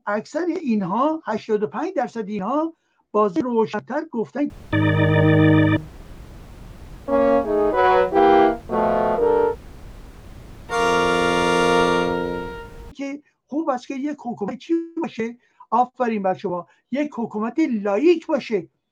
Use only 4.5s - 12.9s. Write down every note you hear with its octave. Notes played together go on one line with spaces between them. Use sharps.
G#2 D#3 D#4 D5
A#3 C#4
A3 D#4 G#4
F#3 B4
E3 A#3 E4 G4
B2 F3 A3
G2 A4 A#4
F2 A#4 D5 F5 C#6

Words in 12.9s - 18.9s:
که خوب است که یک حکومت چی باشه؟ آفرین بر شما. یک حکومت لایک باشه.